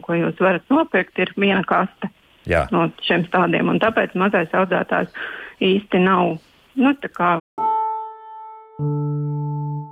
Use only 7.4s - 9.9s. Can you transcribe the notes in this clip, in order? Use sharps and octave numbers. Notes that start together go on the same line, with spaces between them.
A4
D3